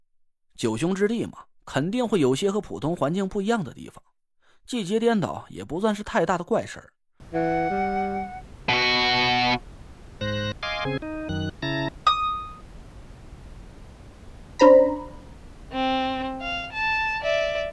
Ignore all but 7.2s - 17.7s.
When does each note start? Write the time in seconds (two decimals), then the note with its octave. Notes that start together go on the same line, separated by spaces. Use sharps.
7.34 E3 F#5
7.70 G3
8.69 B2 F#4
10.21 G#2 C5 F#6 A#6
10.63 D#5 F5 G#5 C6 D6
10.85 C#3 C4 G#4 G#5
11.02 D#4
11.29 F#2 D#3 F#6
11.63 C#3 E4 A5 A#5 A#6
12.07 D#6
14.59 C#4 D4 C5 A#5 B5
15.73 C4
16.41 F5
16.73 A5
17.22 D5 E5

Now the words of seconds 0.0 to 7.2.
九兄之地嘛，肯定会有些和普通环境不一样的地方，季节颠倒也不算是太大的怪事